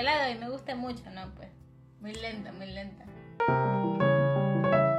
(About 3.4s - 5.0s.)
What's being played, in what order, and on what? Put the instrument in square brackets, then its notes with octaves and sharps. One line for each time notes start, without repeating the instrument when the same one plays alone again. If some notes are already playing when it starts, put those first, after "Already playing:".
Already playing: [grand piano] A#4
C3
G3
E3
C#3 C#5
C#3
G3
E3
C#5
C#3 E5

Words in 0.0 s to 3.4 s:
lado y me gusta mucho, ¿no? Pues muy lenta, muy lenta.